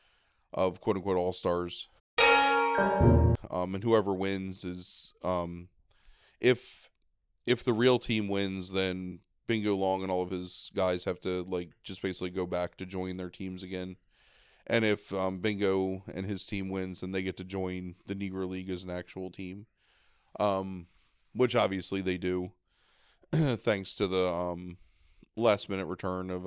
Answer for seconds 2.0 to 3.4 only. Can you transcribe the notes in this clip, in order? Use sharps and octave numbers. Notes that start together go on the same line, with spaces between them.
C#4 A#4 D#7
G3 G6
E2 A#2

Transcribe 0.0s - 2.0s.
of quote unquote all stars.